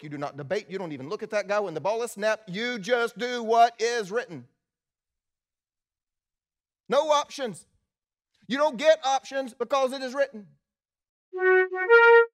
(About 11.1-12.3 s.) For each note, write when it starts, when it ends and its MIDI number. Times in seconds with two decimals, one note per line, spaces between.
11.34 11.60 66
11.71 11.81 66
11.87 12.18 70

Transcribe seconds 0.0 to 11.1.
You do not debate. You don't even look at that guy. When the ball is snapped, you just do what is written. No options. You don't get options because it is written.